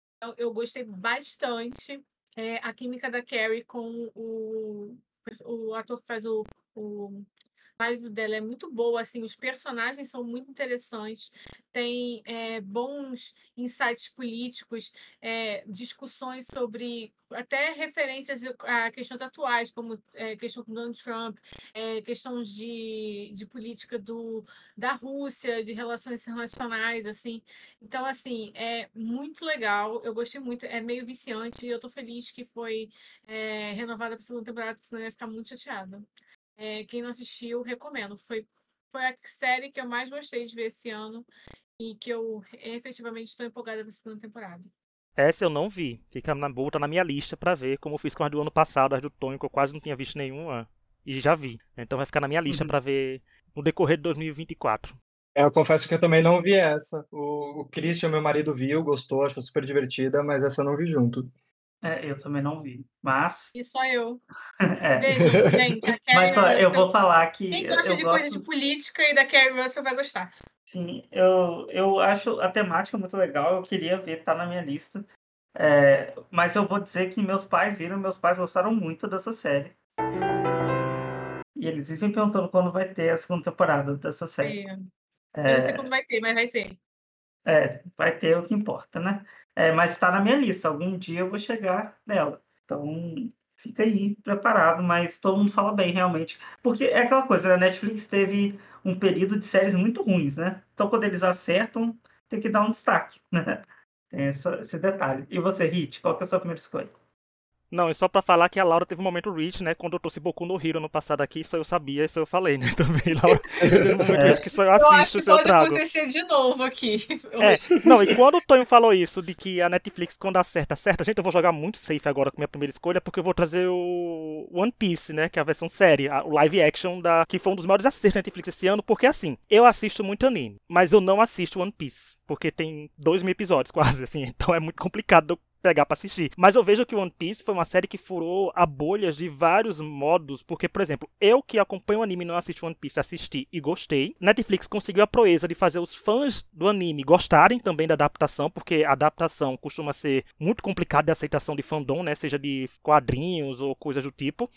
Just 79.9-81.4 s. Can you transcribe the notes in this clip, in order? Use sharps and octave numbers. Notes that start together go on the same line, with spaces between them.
C2 A4
F#3
G4
C2
C3 B4
C2
C5